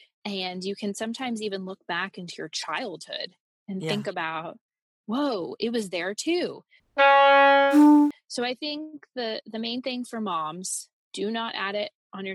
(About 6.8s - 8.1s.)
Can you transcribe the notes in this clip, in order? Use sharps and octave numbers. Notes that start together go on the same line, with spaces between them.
C#4
D4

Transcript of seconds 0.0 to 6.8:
and you can sometimes even look back into your childhood and yeah. think about, whoa, it was there too.